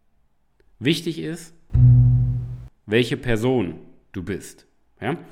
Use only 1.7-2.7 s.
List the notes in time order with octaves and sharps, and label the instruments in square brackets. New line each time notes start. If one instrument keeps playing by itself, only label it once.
[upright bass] A1 B2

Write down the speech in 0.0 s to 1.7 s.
Wichtig ist,